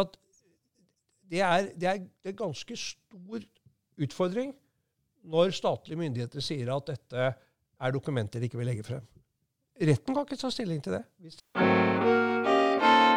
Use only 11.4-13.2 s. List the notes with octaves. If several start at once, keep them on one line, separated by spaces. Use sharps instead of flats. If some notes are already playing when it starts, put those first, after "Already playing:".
G#2 D#3 F#3 A3 C4
A#3 F#4 A#4
C#4 G4 D#5 F5
A#3 C#4 D#4 F4 A4 C5